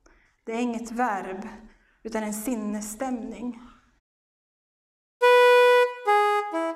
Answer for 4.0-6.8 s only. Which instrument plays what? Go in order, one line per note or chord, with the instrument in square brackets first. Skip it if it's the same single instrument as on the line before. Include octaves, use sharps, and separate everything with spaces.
[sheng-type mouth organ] B4
G#4
E4